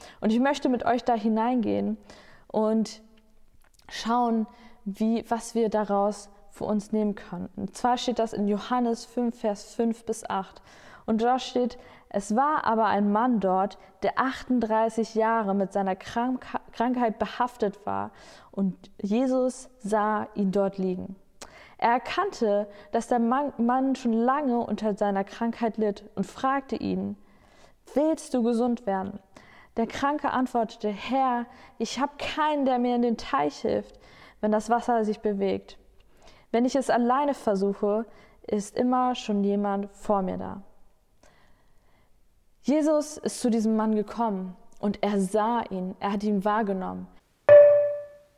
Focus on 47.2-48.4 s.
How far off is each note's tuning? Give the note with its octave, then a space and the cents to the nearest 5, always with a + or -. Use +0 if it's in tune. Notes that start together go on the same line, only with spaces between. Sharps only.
D5 -10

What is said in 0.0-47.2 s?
Und ich möchte mit euch da hineingehen und schauen, wie, was wir daraus für uns nehmen können. Und zwar steht das in Johannes 5, Vers 5 bis 8. Und dort steht, es war aber ein Mann dort, der 38 Jahre mit seiner Krankheit behaftet war und Jesus sah ihn dort liegen. Er erkannte, dass der Mann schon lange unter seiner Krankheit litt und fragte ihn, willst du gesund werden? Der Kranke antwortete, Herr, ich habe keinen, der mir in den Teich hilft, wenn das Wasser sich bewegt. Wenn ich es alleine versuche, ist immer schon jemand vor mir da. Jesus ist zu diesem Mann gekommen und er sah ihn, er hat ihn wahrgenommen.